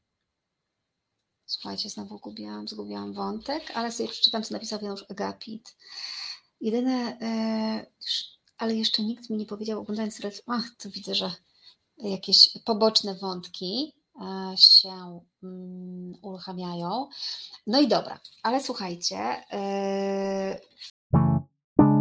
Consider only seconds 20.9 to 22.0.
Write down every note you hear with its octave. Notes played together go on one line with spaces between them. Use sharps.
F#2 C#3 E3 A3
C#3 G#3 D4